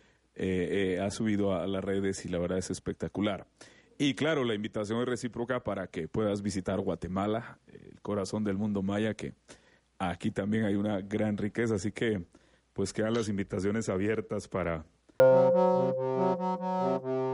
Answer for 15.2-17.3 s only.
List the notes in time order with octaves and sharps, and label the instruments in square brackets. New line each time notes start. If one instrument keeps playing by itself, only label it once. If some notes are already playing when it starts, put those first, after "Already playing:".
Already playing: [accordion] C3 [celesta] C5
[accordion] F#3
F#3
C3
C3
F#3
F#3
F#3
C3
C3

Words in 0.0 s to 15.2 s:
eh, ha subido a las redes y la verdad es espectacular. Y claro, la invitación es recíproca para que puedas visitar Guatemala, el corazón del mundo maya, que aquí también hay una gran riqueza, así que pues quedan las invitaciones abiertas para